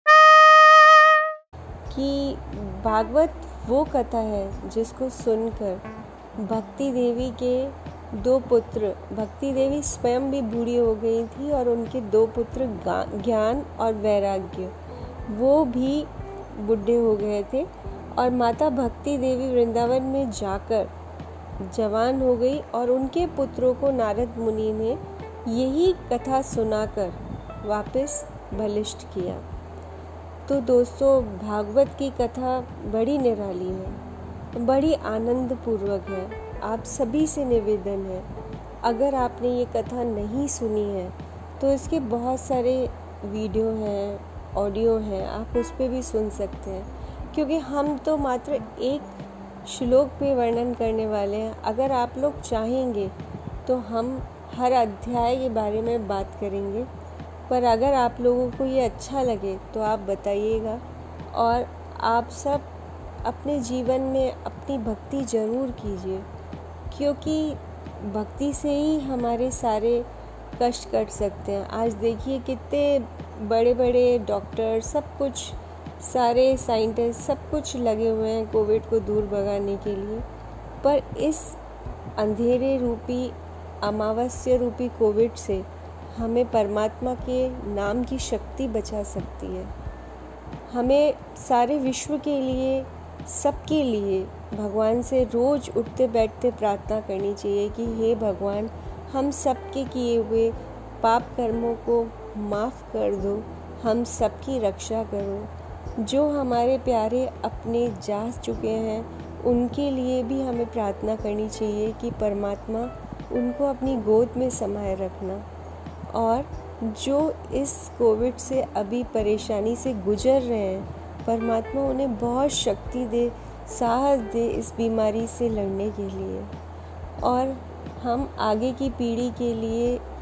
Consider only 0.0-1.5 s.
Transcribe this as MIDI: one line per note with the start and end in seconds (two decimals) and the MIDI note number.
0.08 1.36 75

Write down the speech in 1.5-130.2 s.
कि भागवत वो कथा है जिसको सुनकर भक्ति देवी के दो पुत्र, भक्ति देवी स्वयं भी बूढ़ी हो गई थी और उनके दो पुत्र ज्ञान और वैराग्य, वो भी बुढ़े हो गए थे और माता भक्ति देवी वृंदावन में जाकर जवान हो गई और उनके पुत्रों को नारद मुनि ने यही कथा सुनाकर वापस बलिष्ठ किया। तो दोस्तों, भागवत की कथा बड़ी निराली है, बड़ी आनंद पूर्वक है। आप सभी से निवेदन है, अगर आपने ये कथा नहीं सुनी है तो इसके बहुत सारे वीडियो हैं, ऑडियो हैं, आप उस पर भी सुन सकते हैं। क्योंकि हम तो मात्र एक श्लोक पे वर्णन करने वाले हैं। अगर आप लोग चाहेंगे तो हम हर अध्याय के बारे में बात करेंगे। पर अगर आप लोगों को ये अच्छा लगे तो आप बताइएगा। और आप सब अपने जीवन में अपनी भक्ति ज़रूर कीजिए, क्योंकि भक्ति से ही हमारे सारे कष्ट कट सकते हैं। आज देखिए कितने बड़े बड़े डॉक्टर, सब कुछ, सारे साइंटिस्ट, सब कुछ लगे हुए हैं कोविड को दूर भगाने के लिए। पर इस अंधेरे रूपी, अमावस्या रूपी कोविड से हमें परमात्मा के नाम की शक्ति बचा सकती है। हमें सारे विश्व के लिए, सबके लिए भगवान से रोज़ उठते बैठते प्रार्थना करनी चाहिए कि हे भगवान, हम सबके किए हुए पाप कर्मों को माफ़ कर दो, हम सबकी रक्षा करो। जो हमारे प्यारे अपने जा चुके हैं, उनके लिए भी हमें प्रार्थना करनी चाहिए कि परमात्मा उनको अपनी गोद में समाये रखना। और जो इस कोविड से अभी परेशानी से गुजर रहे हैं, परमात्मा उन्हें बहुत शक्ति दे, साहस दे इस बीमारी से लड़ने के लिए। और हम आगे की पीढ़ी के लिए